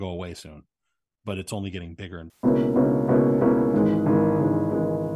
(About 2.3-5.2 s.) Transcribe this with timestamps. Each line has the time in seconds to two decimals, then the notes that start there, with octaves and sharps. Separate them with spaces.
2.43 C#2 B2 A#3 C#4 E4
2.76 C#2 B2 A#3 C#4 E4
3.08 C#2 B2 A#3 C#4 E4
3.41 C#2 B2 A#3 C#4 E4
3.74 G#1 G#2 E3 G#3
4.06 G#1 G#2 E3 G#3
4.39 G#1 G#2 E3 G#3
4.71 G#1 G#2 E3 G#3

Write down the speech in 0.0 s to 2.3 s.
go away soon, but it's only getting bigger and